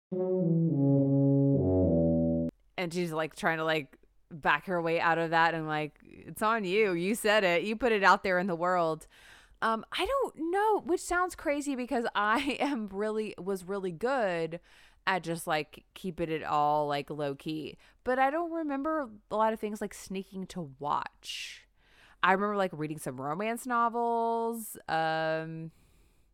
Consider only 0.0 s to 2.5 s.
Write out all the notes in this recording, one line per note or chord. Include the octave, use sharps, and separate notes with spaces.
F#3
E3
C#3
C#3
F#2
E2